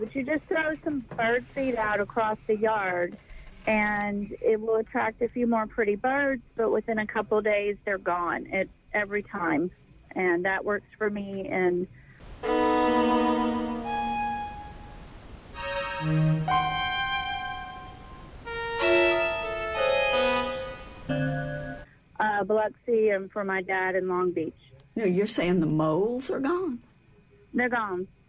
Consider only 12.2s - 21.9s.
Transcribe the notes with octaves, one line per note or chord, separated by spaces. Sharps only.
B3 D#4 A4
A#3
G#5
C#5 A#5 D#6 E6 G6
D#3
F#5 G5 C6
A#4
F4 C#5 E5 A5 F6
D#6
A4 E7
G#4 C5 C#5 D#5 A5
B3 C5 D#6 D#7
D3 C4 D5 F5 F#6 G#6